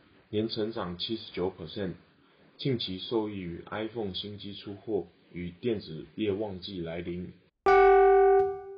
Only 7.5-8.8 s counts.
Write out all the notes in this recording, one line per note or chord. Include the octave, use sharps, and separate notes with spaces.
G4 F#5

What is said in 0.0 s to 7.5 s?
年成长七十九 percent，近期受益于 iPhone 新机出货与电子业旺季来临，